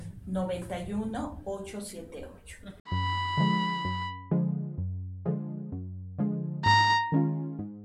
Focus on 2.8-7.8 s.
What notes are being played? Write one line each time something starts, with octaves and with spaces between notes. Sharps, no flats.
F#2 B5
D3 F3 G#3
F#2
D3 F3 G#3
F#2
D3 F3 G#3
F#2
D3 F3 G#3
G#2 A#5
D#3 G#3 C#4 F4
G#2